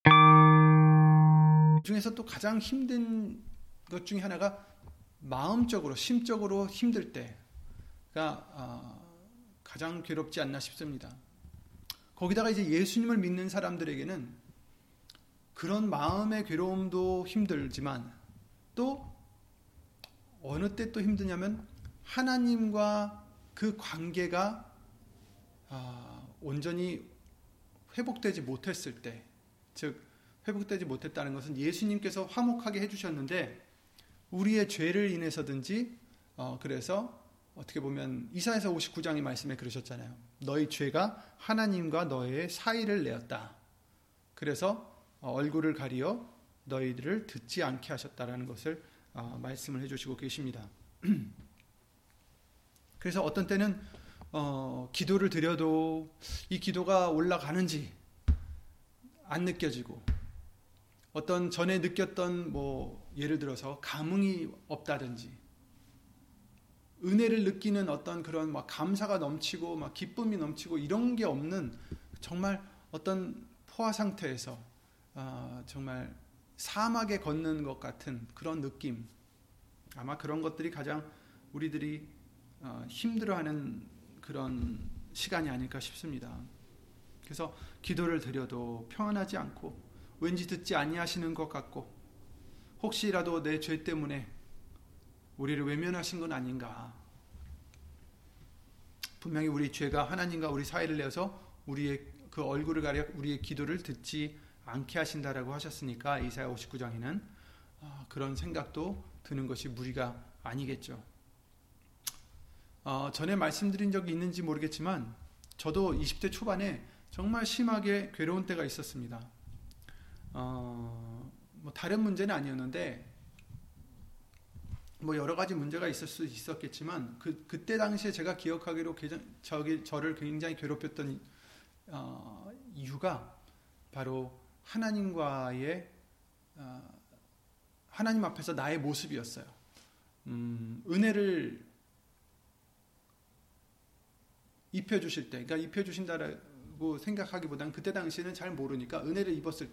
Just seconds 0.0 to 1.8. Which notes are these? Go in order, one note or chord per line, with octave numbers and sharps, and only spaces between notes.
D#3 D6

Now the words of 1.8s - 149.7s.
중에서 또 가장 힘든 것 중에 하나가 마음적으로 심적으로 힘들 때가 어, 가장 괴롭지 않나 싶습니다. 거기다가 이제 예수님을 믿는 사람들에게는 그런 마음의 괴로움도 힘들지만 또 어느 때또 힘드냐면 하나님과 그 관계가 어, 온전히 회복되지 못했을 때, 즉 회복되지 못했다는 것은 예수님께서 화목하게 해주셨는데 우리의 죄를 인해서든지 어, 그래서 어떻게 보면 이사에서 59장의 말씀에 그러셨잖아요. 너희 죄가 하나님과 너의 사이를 내었다. 그래서 어, 얼굴을 가리어 너희들을 듣지 않게 하셨다라는 것을 어, 말씀을 해주시고 계십니다. 그래서 어떤 때는 어, 기도를 드려도 이 기도가 올라가는지 안 느껴지고 어떤 전에 느꼈던 뭐 예를 들어서 감흥이 없다든지 은혜를 느끼는 어떤 그런 막 감사가 넘치고 막 기쁨이 넘치고 이런 게 없는 정말 어떤 포화 상태에서 어, 정말 사막에 걷는 것 같은 그런 느낌. 아마 그런 것들이 가장 우리들이 어, 힘들어하는 그런 시간이 아닐까 싶습니다. 그래서 기도를 드려도 평안하지 않고 왠지 듣지 아니하시는 것 같고 혹시라도 내죄 때문에 우리를 외면하신 건 아닌가. 분명히 우리 죄가 하나님과 우리 사이를 내어서 우리의 그 얼굴을 가려 우리의 기도를 듣지 않게 하신다라고 하셨으니까 이사야 59장에는 아, 그런 생각도 드는 것이 무리가 아니겠죠. 어, 전에 말씀드린 적이 있는지 모르겠지만 저도 20대 초반에 정말 심하게 괴로운 때가 있었습니다. 어, 뭐 다른 문제는 아니었는데 뭐 여러 가지 문제가 있을 수 있었겠지만 그 그때 당시에 제가 기억하기로 저기 저를 굉장히 괴롭혔던 어, 이유가 바로 하나님과의 어, 하나님 앞에서 나의 모습이었어요. 음, 은혜를 입혀주실 때, 그러니까 입혀주신다라고 생각하기보다는 그때 당시에는 잘 모르니까 은혜를 입었을